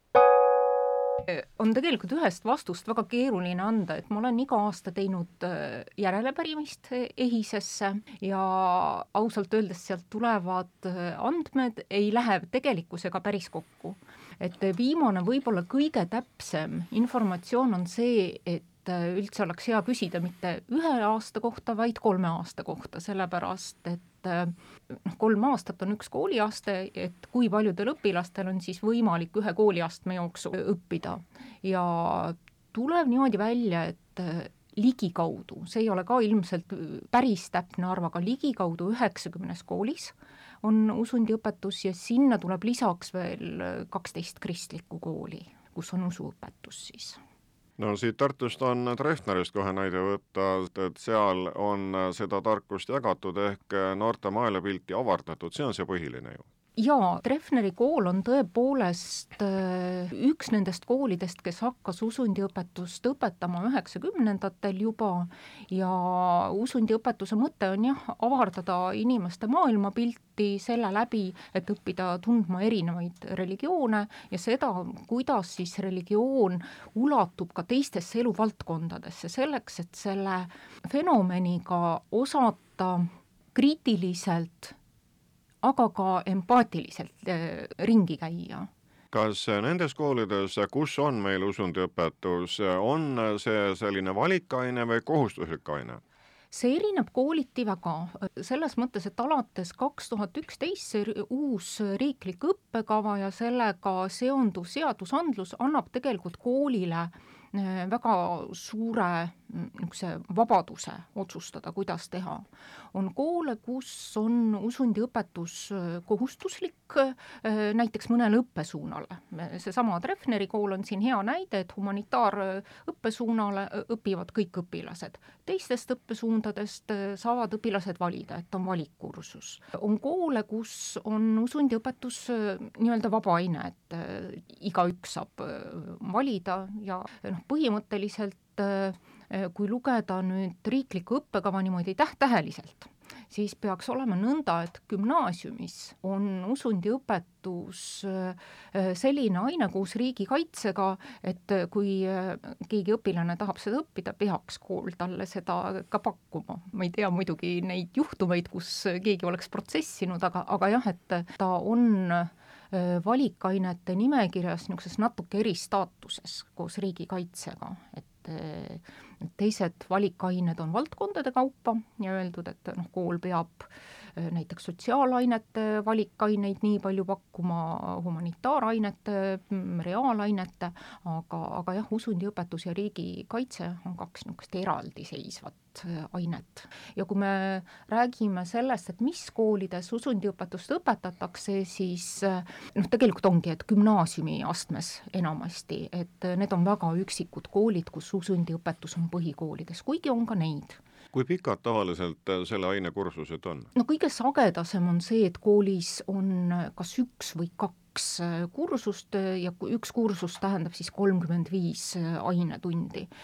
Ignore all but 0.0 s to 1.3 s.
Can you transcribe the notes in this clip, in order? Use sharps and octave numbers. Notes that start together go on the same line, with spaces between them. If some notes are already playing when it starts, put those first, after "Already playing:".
B4 C#5 F#5 G#5 D#6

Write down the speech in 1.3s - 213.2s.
on tegelikult ühest vastust väga keeruline anda, et ma olen iga aasta teinud äh, järelepärimist EHIS-esse ja ausalt öeldes sealt tulevad äh, andmed ei lähe tegelikkusega päris kokku. et viimane, võib-olla kõige täpsem informatsioon on see, et äh, üldse oleks hea küsida mitte ühe aasta kohta, vaid kolme aasta kohta, sellepärast et et noh, kolm aastat on üks kooliaste, et kui paljudel õpilastel on siis võimalik ühe kooliastme jooksul õppida. Ja tuleb niimoodi välja, et äh, ligikaudu, see ei ole ka ilmselt päris täpne arv, aga ligikaudu üheksakümnes koolis on usundiõpetus ja sinna tuleb lisaks veel kaksteist kristlikku kooli, kus on usuõpetus siis no siit Tartust on Treffnerist kohe näide võtta, et seal on seda tarkust jagatud ehk noorte maailmapilti avardatud, see on see põhiline ju jaa, Treffneri kool on tõepoolest äh, üks nendest koolidest, kes hakkas usundiõpetust õpetama üheksakümnendatel juba. Ja usundiõpetuse mõte on jah, avardada inimeste maailmapilti selle läbi, et õppida tundma erinevaid religioone ja seda, kuidas siis religioon ulatub ka teistesse eluvaldkondadesse, selleks et selle fenomeniga osata kriitiliselt aga ka empaatiliselt äh, ringi käia kas nendes koolides, kus on meil usundiõpetus, on see selline valikaine või kohustuslik aine? see erineb kooliti väga, selles mõttes, et alates kaks tuhat üksteist see uus riiklik õppekava ja sellega seonduv seadusandlus annab tegelikult koolile äh, väga suure niisuguse vabaduse otsustada, kuidas teha. on koole, kus on usundiõpetus äh, kohustuslik äh, näiteks mõnele õppesuunale. seesama Treffneri kool on siin hea näide, et humanitaarõppesuunale õpivad kõik õpilased. teistest õppesuundadest äh, saavad õpilased valida, et on valikkursus. on koole, kus on usundiõpetus nii-öelda vaba aine, et igaüks saab valida ja noh, põhimõtteliselt Äh, kui lugeda nüüd riiklikku õppekava niimoodi täht-täheliselt, siis peaks olema nõnda, et gümnaasiumis on usundiõpetus äh, selline aine koos riigikaitsega, et kui äh, keegi õpilane tahab seda õppida, peaks kool talle seda ka pakkuma. ma ei tea muidugi neid juhtumeid, kus keegi oleks protsessinud, aga, aga jah, et ta on valikainete nimekirjas niisuguses natuke eristaatuses koos riigikaitsega, et teised valikained on valdkondade kaupa ja öeldud, et noh, kool peab äh, näiteks sotsiaalainete valikaineid nii palju pakkuma, humanitaarainete, mm, reaalainete, aga, aga jah, usundiõpetus ja riigikaitse on kaks niisugust eraldiseisvat ainet. ja kui me räägime sellest, et mis koolides usundiõpetust õpetatakse, siis äh, noh, tegelikult ongi, et gümnaasiumiastmes enamasti, et äh, need on väga üksikud koolid, kus usundiõpetus on põhikoolides, kuigi on ka neid kui pikad tavaliselt selle aine kursused on? no kõige sagedasem on see, et koolis on kas üks või kaks kaks kursust ja üks kursus tähendab siis kolmkümmend viis ainetundi,